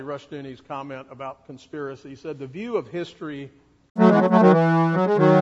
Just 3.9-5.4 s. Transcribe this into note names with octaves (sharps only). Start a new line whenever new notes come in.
F#3 A3
E3 G#3
B3
F#3 A3
F#3 A3
D#3 F#3
E3
F#3
G#3
D#3 F#3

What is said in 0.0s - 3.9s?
Rushdoony's comment about conspiracy. He said, The view of history